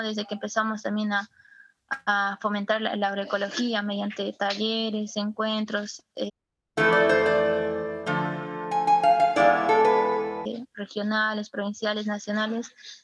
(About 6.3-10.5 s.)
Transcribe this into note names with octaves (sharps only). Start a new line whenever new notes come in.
F2 E3 A3 E4
D5
C5
D5
D3 F3 A3
G#5
G#5
F5
F5
E2 C3 G#3 B3 E4 D5
A4
B4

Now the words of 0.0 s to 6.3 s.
desde que empezamos también a, fomentar la, agroecología mediante talleres, encuentros